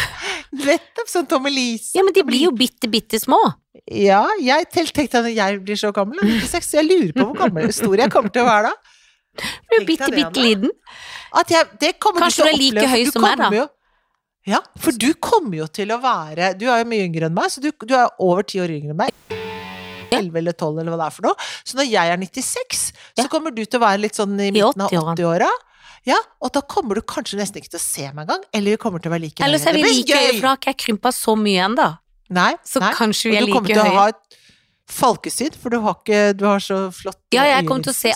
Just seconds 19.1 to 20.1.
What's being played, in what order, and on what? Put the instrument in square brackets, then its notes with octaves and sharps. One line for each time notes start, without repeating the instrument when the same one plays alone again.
[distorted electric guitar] F#2 [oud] A4